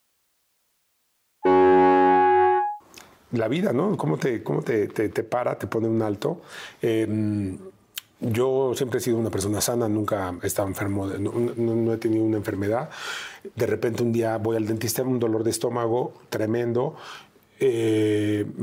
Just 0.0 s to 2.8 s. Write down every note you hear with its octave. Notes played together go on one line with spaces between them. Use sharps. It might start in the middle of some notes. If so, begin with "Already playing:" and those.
F#2 F#4 G#5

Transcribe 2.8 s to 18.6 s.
la vida, ¿no? ¿Cómo te, cómo te, te- te para, te pone un alto? Eh, yo siempre he sido una persona sana, nunca he estado enfermo, no, no- no he tenido una enfermedad. De repente un día voy al dentista, un dolor de estómago tremendo, eh,